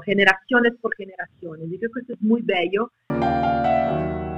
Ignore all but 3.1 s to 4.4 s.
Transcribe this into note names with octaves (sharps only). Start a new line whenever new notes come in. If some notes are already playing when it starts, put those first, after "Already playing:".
Already playing: D#2 C#3 F3 A#3 D5
F5 G5
F5 G5
E5 F#5
D#2 D#3 F#3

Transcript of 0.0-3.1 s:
Generaciones por generaciones. Y creo que eso es muy bello